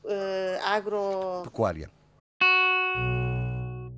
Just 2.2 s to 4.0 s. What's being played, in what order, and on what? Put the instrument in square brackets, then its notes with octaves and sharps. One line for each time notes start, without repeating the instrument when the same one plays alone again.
[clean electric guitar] F#4
[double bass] B1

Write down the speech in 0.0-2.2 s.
agropecuária